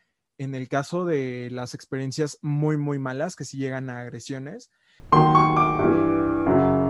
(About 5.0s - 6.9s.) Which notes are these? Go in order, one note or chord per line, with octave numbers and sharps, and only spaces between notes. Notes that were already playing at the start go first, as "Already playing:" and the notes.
D#2 D#3 F#3 C6
C#6
D6
G2
E3
F#2 C#3 F#3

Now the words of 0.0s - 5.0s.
En el caso de las experiencias muy, muy malas, que sí llegan a agresiones,